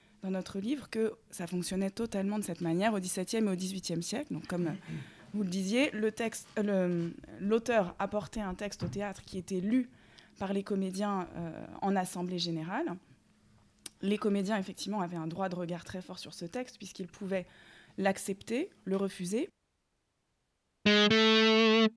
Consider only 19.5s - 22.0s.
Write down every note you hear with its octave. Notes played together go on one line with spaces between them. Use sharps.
G#3
A3